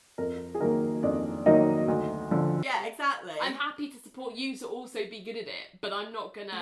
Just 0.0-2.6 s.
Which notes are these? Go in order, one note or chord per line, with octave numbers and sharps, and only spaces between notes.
F2 A#4
G#4
D#3 F#3 A#3 A#4
F2 D4 D5
D#3 F#3 A#3 D#4 D#5
D2
D3 F3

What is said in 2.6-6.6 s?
Yeah, exactly. I'm happy to support you to also be good at it, but I'm not gonna